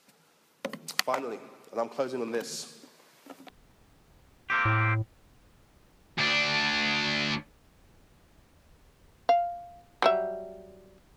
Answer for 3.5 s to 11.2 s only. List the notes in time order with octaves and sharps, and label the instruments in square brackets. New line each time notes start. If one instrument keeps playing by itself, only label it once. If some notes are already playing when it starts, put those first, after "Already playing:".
[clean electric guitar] A#3 C4 G4
[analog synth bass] A2
[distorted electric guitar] D2 D4
[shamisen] F5
F#3 G3 E5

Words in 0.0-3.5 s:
finally, and I'm closing on this